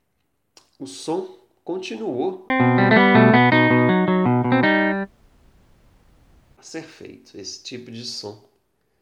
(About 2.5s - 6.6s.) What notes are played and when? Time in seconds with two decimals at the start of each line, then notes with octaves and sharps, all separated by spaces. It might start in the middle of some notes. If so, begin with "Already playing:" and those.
Already playing: C4
2.60 B2
2.78 G3
2.91 A3
2.96 G3 B3
3.15 B2 A3
3.33 B2 B3
3.52 B2 D#4
3.70 B2
3.89 F#3
4.08 F#3
4.26 B2
4.44 B2
4.52 C4
4.63 G3 D#4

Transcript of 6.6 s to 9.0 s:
a ser feito, esse tipo de som,